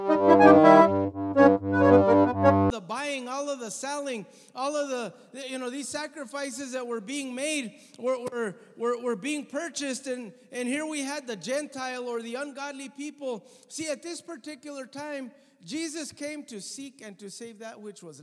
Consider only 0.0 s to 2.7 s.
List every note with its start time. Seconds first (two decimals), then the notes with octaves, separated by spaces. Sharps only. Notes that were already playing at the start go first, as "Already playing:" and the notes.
Already playing: G3
0.09 D#4 D#5
0.16 G2
0.28 E4 E5
0.39 D#3 G#5
0.45 G4 G5
0.63 G3 E4 E5
0.88 G2
1.12 G2
1.36 G2 C#4 C#5
1.59 G2
1.72 B4
1.80 G3 C#5
1.90 B3 B4
2.07 G2 A#3 A#4
2.25 B3 B4
2.32 G2
2.44 C#4 C#5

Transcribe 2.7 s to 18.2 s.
the buying, all of the selling, all of the you know these sacrifices that were being made were, were, were, were being purchased, and, and here we had the Gentile or the ungodly people. See, at this particular time, Jesus came to seek and to save that which was